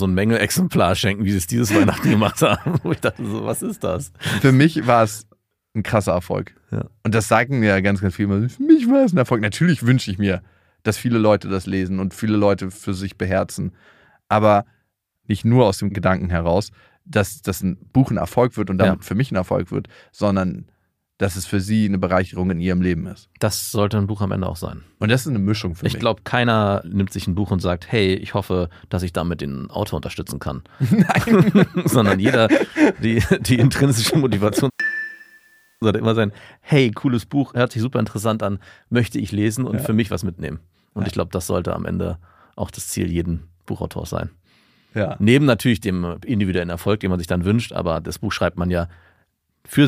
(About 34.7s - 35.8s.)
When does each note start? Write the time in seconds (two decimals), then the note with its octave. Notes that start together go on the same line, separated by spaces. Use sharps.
34.80 A6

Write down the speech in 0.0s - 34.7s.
so ein Mängelexemplar schenken, wie sie es dieses Weihnachten gemacht haben. Wo ich dachte so, was ist das? Für mich war es ein krasser Erfolg. Ja. Und das sagen mir ja ganz, ganz viele. Für mich war es ein Erfolg. Natürlich wünsche ich mir, dass viele Leute das lesen und viele Leute für sich beherzen. Aber nicht nur aus dem Gedanken heraus, dass das ein Buch ein Erfolg wird und damit für mich ein Erfolg wird, sondern dass es für sie eine Bereicherung in ihrem Leben ist. Das sollte ein Buch am Ende auch sein. Und das ist eine Mischung für Ich mich. glaube, keiner nimmt sich ein Buch und sagt, hey, ich hoffe, dass ich damit den Autor unterstützen kann. Nein. Sondern jeder, die, die intrinsische Motivation